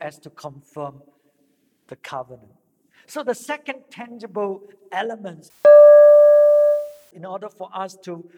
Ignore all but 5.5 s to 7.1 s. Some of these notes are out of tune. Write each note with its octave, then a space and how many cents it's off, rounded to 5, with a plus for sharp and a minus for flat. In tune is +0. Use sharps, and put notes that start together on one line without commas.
D5 +10